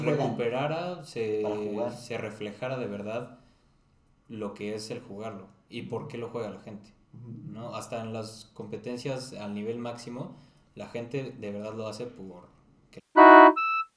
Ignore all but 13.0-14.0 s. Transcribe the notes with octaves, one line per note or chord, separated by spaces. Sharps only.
D#4 E4 F#4 B5 F#6
E6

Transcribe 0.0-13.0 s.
recuperara se, se reflejara de verdad lo que es el jugarlo y por qué lo juega la gente. ¿no? Hasta en las competencias al nivel máximo, la gente de verdad lo hace por que